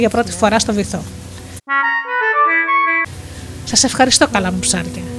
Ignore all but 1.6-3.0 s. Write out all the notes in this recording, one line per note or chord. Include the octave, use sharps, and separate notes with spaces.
C#4
A#5
B4
A4
D5
E4
C#6
E4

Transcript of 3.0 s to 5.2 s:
Σας ευχαριστώ, καλά μου ψάρια.